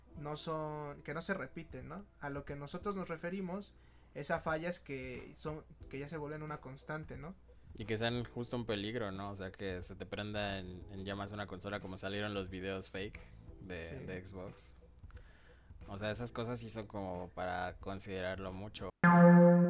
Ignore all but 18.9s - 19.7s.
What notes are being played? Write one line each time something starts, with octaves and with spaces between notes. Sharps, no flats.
F3